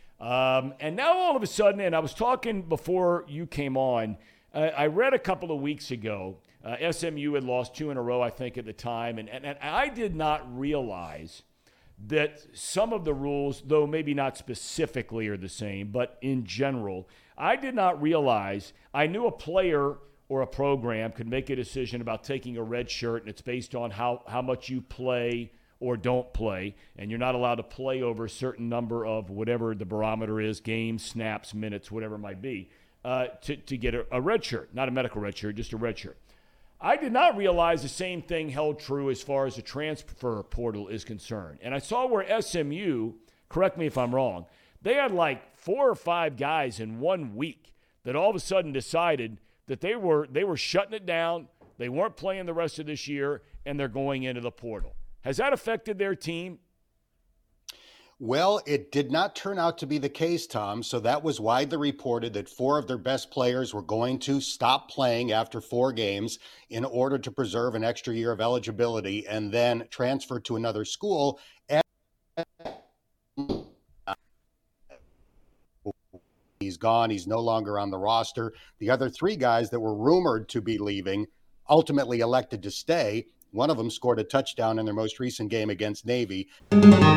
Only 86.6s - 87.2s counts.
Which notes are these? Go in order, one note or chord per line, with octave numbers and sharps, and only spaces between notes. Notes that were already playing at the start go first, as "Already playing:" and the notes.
G#3
G#3
F#3
D#3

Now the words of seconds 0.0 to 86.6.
Um, and now all of a sudden, and I was talking before you came on, uh, I read a couple of weeks ago, Uh, SMU had lost two in a row, I think, at the time, and, and, and I did not realize that some of the rules, though maybe not specifically, are the same, but in general, I did not realize. I knew a player or a program could make a decision about taking a red shirt, and it's based on how, how much you play or don't play, and you're not allowed to play over a certain number of whatever the barometer is games, snaps, minutes, whatever it might be, uh, to, to get a, a red shirt, not a medical red shirt, just a red shirt. I did not realize the same thing held true as far as the transfer portal is concerned. And I saw where SMU, correct me if I'm wrong, they had like four or five guys in one week that all of a sudden decided that they were they were shutting it down, they weren't playing the rest of this year, and they're going into the portal. Has that affected their team? Well, it did not turn out to be the case, Thom. So that was widely reported that four of their best players were going to stop playing after four games in order to preserve an extra year of eligibility and then transfer to another school. He's gone. He's no longer on the roster. The other three guys that were rumored to be leaving ultimately elected to stay. One of them scored a touchdown in their most recent game against Navy.